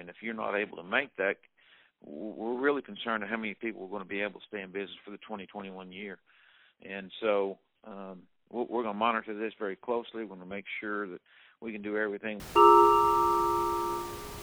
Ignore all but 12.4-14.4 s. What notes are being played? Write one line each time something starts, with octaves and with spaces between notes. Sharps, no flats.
F4 G#4 A#5 D6 E6 F7